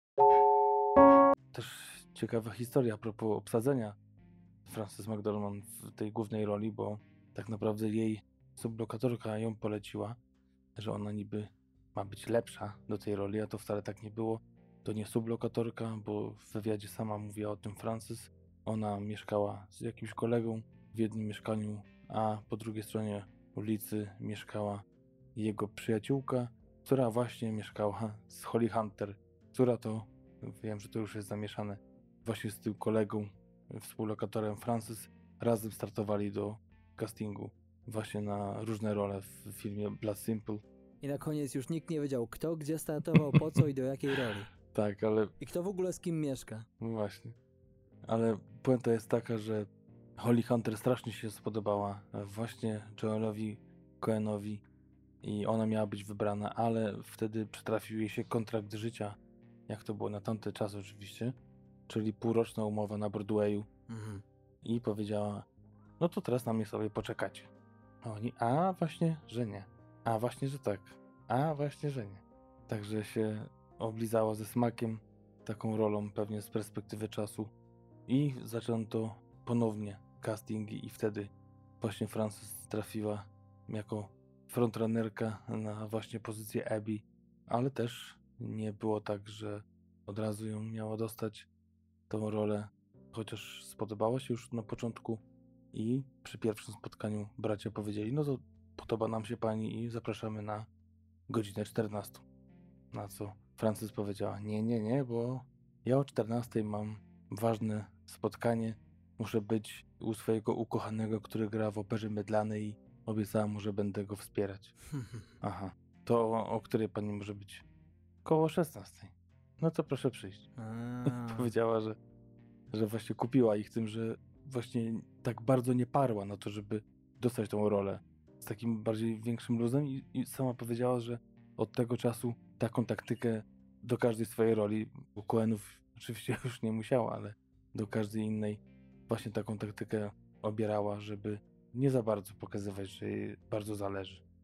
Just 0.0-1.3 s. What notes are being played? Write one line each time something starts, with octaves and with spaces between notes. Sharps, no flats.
G#4 C#5 F#5 A5
C#4 C#5 F#5 A#5 C#6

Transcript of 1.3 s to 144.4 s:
też ciekawa historia a propos obsadzenia Frances McDormand w tej głównej roli, bo tak naprawdę jej sublokatorka ją poleciła, że ona niby ma być lepsza do tej roli, a to wcale tak nie było. To nie sublokatorka, bo w wywiadzie sama mówiła o tym Frances. Ona mieszkała z jakimś kolegą w jednym mieszkaniu, a po drugiej stronie ulicy mieszkała jego przyjaciółka, która właśnie mieszkała z Holly Hunter, która to, wiem, że to już jest zamieszane, właśnie z tym kolegą, współlokatorem Francis, razem startowali do castingu właśnie na różne role w filmie Blood Simple. I na koniec już nikt nie wiedział, kto gdzie startował, po co i do jakiej roli. Tak, ale I kto w ogóle z kim mieszka. no właśnie. Ale puenta jest taka, że Holly Hunter strasznie się spodobała właśnie Joelowi Cohenowi i ona miała być wybrana, ale wtedy przytrafił jej się kontrakt życia, jak to było na tamte czasy oczywiście, czyli półroczna umowa na Broadwayu Mhm. i powiedziała, no to teraz na mnie sobie poczekacie. A oni, a właśnie, że nie. A właśnie, że tak. A właśnie, że nie. Także się oblizała ze smakiem taką rolą pewnie z perspektywy czasu i zaczęto ponownie castingi i wtedy właśnie Frances trafiła jako frontrunnerka na właśnie pozycję Abby, ale też nie było tak, że od razu ją miała dostać tą rolę, chociaż spodobała się już na początku i przy pierwszym spotkaniu bracia powiedzieli, no to podoba nam się pani i zapraszamy na godzinę 14. Na co Francis powiedziała, nie, nie, nie, bo ja o 14 mam ważne spotkanie, muszę być u swojego ukochanego, który gra w operze mydlanej i obiecałam mu, że będę go wspierać. Aha, to o, o której pani może być? Koło 16. No to proszę przyjść. Powiedziała, że, że właśnie kupiła ich tym, że właśnie tak bardzo nie parła na to, żeby dostać tą rolę z takim bardziej większym luzem i, i sama powiedziała, że od tego czasu taką taktykę do każdej swojej roli, u Coenów oczywiście już nie musiała, ale do każdej innej właśnie taką taktykę obierała, żeby nie za bardzo pokazywać, że jej bardzo zależy.